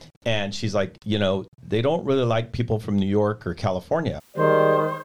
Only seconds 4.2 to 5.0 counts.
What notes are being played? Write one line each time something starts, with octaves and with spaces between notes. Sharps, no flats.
D#3 G3 G#3 C5 D5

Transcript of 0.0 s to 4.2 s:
and she's like, you know, they don't really like people from New York or California.